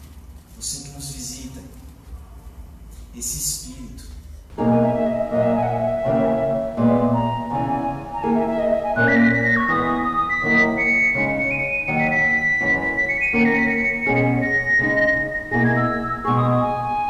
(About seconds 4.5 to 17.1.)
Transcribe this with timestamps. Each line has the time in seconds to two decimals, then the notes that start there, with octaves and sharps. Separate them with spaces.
4.58 B2 F#3 A#3 D#4 G#4 A#5
4.70 G#5
4.83 E5
4.95 E5
5.06 D#5
5.19 E5
5.31 A#2 F#3 A#3 D#5
5.43 E5
5.55 G#5
5.63 F#5
5.68 E5
6.04 D#2 C#3 E3 A#3 C#4
6.77 A#2 G#3 B3 D#5
6.89 E5
7.14 A#5
7.50 E2 C#3 E3 G#5
8.14 A#5
8.23 D#3 A#3 E4 G#4 G#5
8.35 E5
8.47 E5
8.59 D#5
8.71 E5
8.84 G#5
8.96 A#2 A#3 C#4 F#6
9.08 B6
9.16 A#6
9.20 B6
9.32 B6
9.44 A#6
9.56 C#6
9.68 E3 G#3 B3 D#6
10.05 D#6
10.17 D#6
10.29 B6
10.42 D#2 D#3 F#3 A#3 E4
10.78 C#7
11.14 C#3 G#3 D#4
11.40 C#7
11.51 D#7
11.87 D#2 D#3 F#3 C#7
11.99 B6
12.11 B6
12.61 F#2 E3 G#3 C#4 F#4
12.97 B6
13.09 C#7
13.21 D#7
13.33 D#3 A#3 C#4 F#4 C#7
13.45 A#6
13.57 B6
13.70 C#7
14.06 B2 G#3 C#4 G#4
14.42 A#6
14.79 C#3 G#3 D#4
15.51 B2 A#3 E4 G#4 A#6
15.64 G#6
15.76 E6
16.25 B2 G#3 D#4 G#4 C#6
16.37 D#6
16.61 G#5